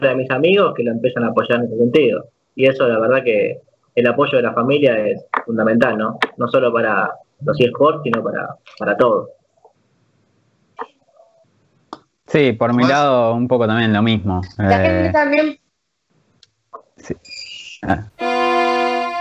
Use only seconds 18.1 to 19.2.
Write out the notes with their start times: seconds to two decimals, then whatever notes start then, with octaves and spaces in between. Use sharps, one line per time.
18.22 B3 F4